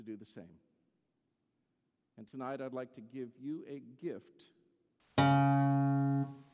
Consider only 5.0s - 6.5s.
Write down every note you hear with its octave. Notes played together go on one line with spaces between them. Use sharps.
C#3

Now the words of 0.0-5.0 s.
do the same. And tonight I'd like to give you a gift